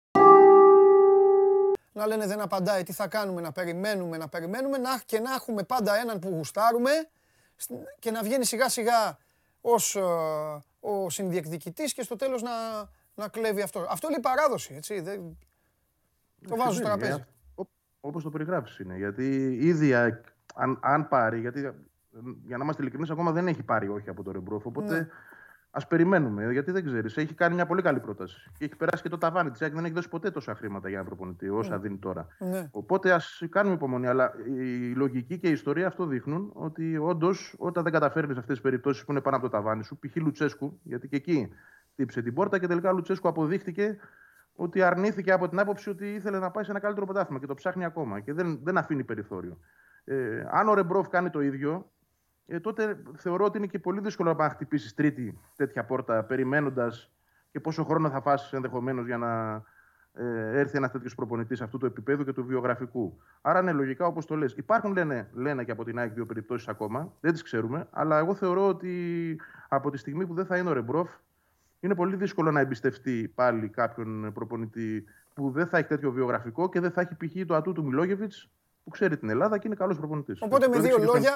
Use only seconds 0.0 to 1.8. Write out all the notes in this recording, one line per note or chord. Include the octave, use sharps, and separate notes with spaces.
G4 G#4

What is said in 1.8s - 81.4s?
να λένε δεν απαντάει, τι θα κάνουμε, να περιμένουμε, να περιμένουμε να, και να έχουμε πάντα έναν που γουστάρουμε σ- και να βγαίνει σιγά σιγά ως ε, ο συνδιεκδικητής και στο τέλος να, να κλέβει αυτό. Αυτό είναι η παράδοση, έτσι. Δεν... Το βάζω στο Συμβαίνει, τραπέζι. ε, Όπως το περιγράφεις είναι. Γιατί ήδη α- αν, αν πάρει, γιατί ε, για να είμαστε ειλικρινείς, ακόμα δεν έχει πάρει όχι από το Ρεμπρόφ. Οπότε Ναι. Ας περιμένουμε, γιατί δεν ξέρεις. Έχει κάνει μια πολύ καλή πρόταση. Και έχει περάσει και το ταβάνι της. Δεν έχει δώσει ποτέ τόσα χρήματα για ένα προπονητή, όσα δίνει τώρα. Ναι. Οπότε ας κάνουμε υπομονή. Αλλά η λογική και η ιστορία αυτό δείχνουν ότι όντως όταν δεν καταφέρνεις αυτές τις περιπτώσεις που είναι πάνω από το ταβάνι σου, π.χ. Λουτσέσκου, γιατί και εκεί τύψε την πόρτα και τελικά ο Λουτσέσκου αποδείχτηκε ότι αρνήθηκε από την άποψη ότι ήθελε να πάει σε ένα καλύτερο πρωτάθλημα και το ψάχνει ακόμα και δεν, δεν αφήνει περιθώριο. Ε, αν ο Ρεμπρόφ κάνει το ίδιο, ε, τότε θεωρώ ότι είναι και πολύ δύσκολο να χτυπήσεις τρίτη τέτοια πόρτα περιμένοντας και πόσο χρόνο θα φάσεις ενδεχομένως για να ε, έρθει ένας τέτοιος προπονητής αυτού του επίπεδου και του βιογραφικού. Άρα, ναι, λογικά όπως το λες. Υπάρχουν, λένε, λένε και από την ΑΕΚ δύο περιπτώσεις ακόμα, δεν τις ξέρουμε, αλλά εγώ θεωρώ ότι από τη στιγμή που δεν θα είναι ο Ρεμπρόφ, είναι πολύ δύσκολο να εμπιστευτεί πάλι κάποιον προπονητή που δεν θα έχει τέτοιο βιογραφικό και δεν θα έχει π.χ. το ατού του Μιλόγεβιτς που ξέρει την Ελλάδα και είναι καλός προπονητής. Οπότε με δύο λόγια.